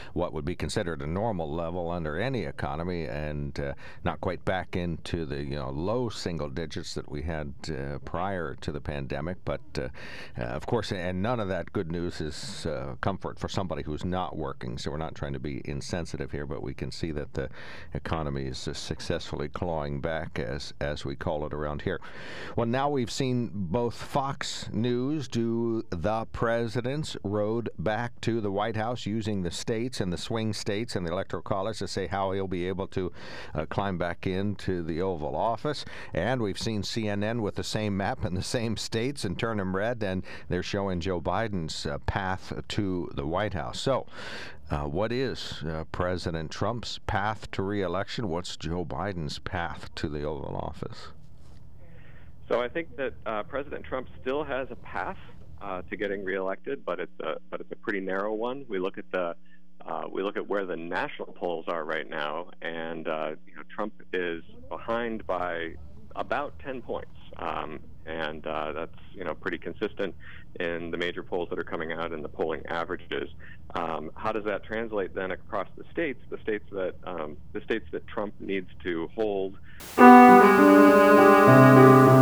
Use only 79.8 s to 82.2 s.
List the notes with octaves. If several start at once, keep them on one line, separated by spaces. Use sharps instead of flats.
B3 G4
G3
G#3
D4
D4
G4
C3
G4
C3